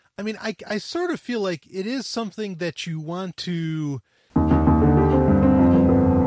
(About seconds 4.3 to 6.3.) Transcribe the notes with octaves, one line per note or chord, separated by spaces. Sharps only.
D#2
D#2
D#2
D3
G4
C4
G2
C4
F2
G1
G1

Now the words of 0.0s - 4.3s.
I mean, I I sort of feel like it is something that you want to